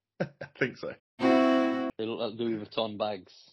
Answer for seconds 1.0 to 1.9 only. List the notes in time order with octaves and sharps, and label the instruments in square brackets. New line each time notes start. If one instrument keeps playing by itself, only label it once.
[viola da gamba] C4 E4 F#4